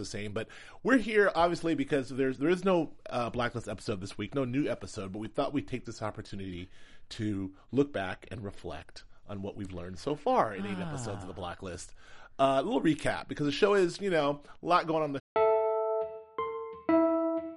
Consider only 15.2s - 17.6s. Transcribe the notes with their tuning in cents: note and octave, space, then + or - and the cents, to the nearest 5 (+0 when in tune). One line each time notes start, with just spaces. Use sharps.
A4 +0 E5 +0
A4 +40 C6 +0
E4 -25 E5 +0